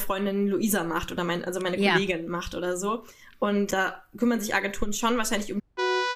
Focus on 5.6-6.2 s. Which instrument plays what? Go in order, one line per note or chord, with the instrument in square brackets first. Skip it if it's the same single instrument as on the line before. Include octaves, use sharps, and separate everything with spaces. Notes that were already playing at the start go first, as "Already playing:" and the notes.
[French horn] F#4 [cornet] B4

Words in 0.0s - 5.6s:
Freundin Luisa macht oder mein, also meine ja. Kollegin macht oder so. Und da kümmern sich Agenturen schon wahrscheinlich um